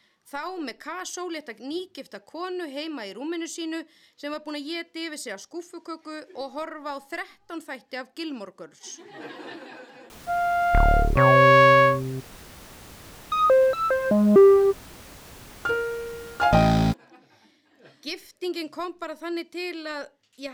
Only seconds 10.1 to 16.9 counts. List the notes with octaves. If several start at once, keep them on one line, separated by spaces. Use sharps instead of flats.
F5
D1
C3 C#5
D#6
C5
E6
C5
G#3
G4
A#4 F6
F5 G#5 F6
A1 D#5 G5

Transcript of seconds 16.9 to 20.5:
Giftingin kom bara þannig til að ég